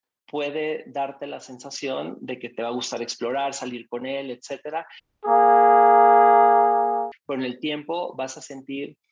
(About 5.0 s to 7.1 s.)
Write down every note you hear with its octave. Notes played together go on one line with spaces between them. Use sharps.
A#3 G#4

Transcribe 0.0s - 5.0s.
puede darte la sensación de que te va a gustar explorar, salir con él, etcétera,